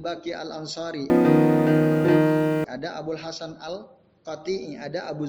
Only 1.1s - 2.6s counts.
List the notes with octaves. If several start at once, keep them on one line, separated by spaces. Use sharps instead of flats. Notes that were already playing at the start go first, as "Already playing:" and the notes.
Already playing: F3 B3 C#4 D#4
D#3
D#3
F3
D#3